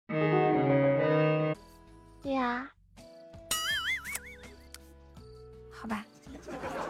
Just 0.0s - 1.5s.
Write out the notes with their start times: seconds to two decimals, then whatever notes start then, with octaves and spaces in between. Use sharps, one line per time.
0.11 D#3
0.21 G#4
0.32 F#4
0.43 D#4
0.54 C#3 C#4
0.70 C#5
0.83 C#5
0.98 D#3 B4